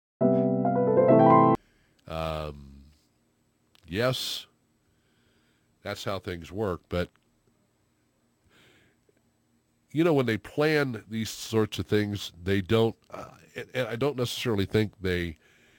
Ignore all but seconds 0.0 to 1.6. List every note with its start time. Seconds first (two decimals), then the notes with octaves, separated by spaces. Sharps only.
0.21 C3 G3 B3 E5
0.65 F5
0.75 B4
0.87 A4
0.97 C5
1.08 C3 E3 A3 E5
1.19 G5
1.26 B5
1.30 C6